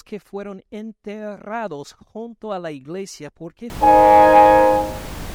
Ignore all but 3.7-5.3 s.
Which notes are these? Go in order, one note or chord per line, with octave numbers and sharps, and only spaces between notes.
D#4 A#4 C5 D#5 G#5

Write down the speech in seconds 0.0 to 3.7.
que fueron enterrados junto a la iglesia, ¿por qué